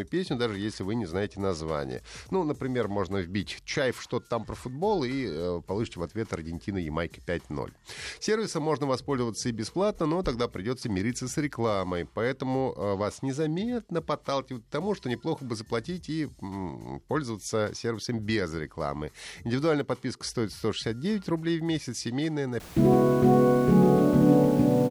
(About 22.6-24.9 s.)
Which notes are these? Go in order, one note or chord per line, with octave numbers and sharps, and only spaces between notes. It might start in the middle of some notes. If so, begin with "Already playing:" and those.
C#3 G#3 B3 E4
F#4
E4
C#3 G#3 B3 F#4
D3 F#3 A3 G#4
F#4
D4
D3 F#3 A3 B3
D4
C#4
C#4
B2 F#3 B3 D4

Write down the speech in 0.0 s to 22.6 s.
песню, даже если вы не знаете название. Ну, например, можно вбить «Чайф что-то там про футбол» и Э, получите в ответ Аргентина Ямайка 5-0. Сервисом можно воспользоваться и бесплатно, но тогда придется мириться с рекламой. Поэтому э, вас незаметно подталкивают к тому, что неплохо бы заплатить и пользоваться сервисом без рекламы. Индивидуальная подписка стоит 169 рублей в месяц, семейная на